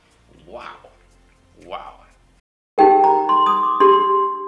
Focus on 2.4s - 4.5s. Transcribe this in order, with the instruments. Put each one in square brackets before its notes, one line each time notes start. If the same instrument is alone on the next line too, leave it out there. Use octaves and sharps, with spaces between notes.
[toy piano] D#4 G4 A#4 G5
A#5
C6
D#6
D6
D4 G4 C6